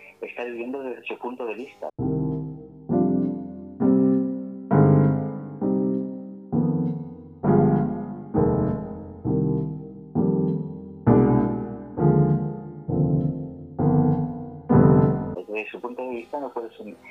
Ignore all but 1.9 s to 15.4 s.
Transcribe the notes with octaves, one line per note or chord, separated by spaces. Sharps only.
C2 C3 D#3
F2 C3 G3 D4 F4
C3 G3 C4
G2 D3 G#3 C4 D#4
C3 G3 C4 D#4
F2 D#3 B3
G1 G2 F3 G#3
F1 D#2 D#3 G#3
C2 C3 D#3 G3
F2 D#3 G3
C2 B2 G#3 D4
D#2 D3 F3 G#3
F1 D#2 D3 F3 C4
G1 F2 D#3 B3
F1 F2 D3 G3 B3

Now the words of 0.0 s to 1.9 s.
está viviendo desde su punto de vista.